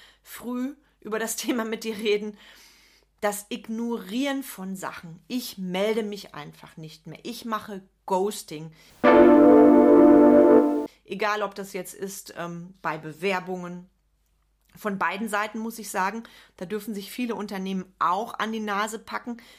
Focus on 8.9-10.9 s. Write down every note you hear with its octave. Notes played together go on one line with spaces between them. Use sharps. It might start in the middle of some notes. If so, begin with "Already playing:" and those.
B3 D4 E4 F4 A4